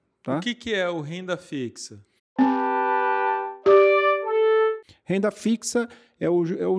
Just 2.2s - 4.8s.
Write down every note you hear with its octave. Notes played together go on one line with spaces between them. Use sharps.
C4 G4 B4 A5
G4 D5
A4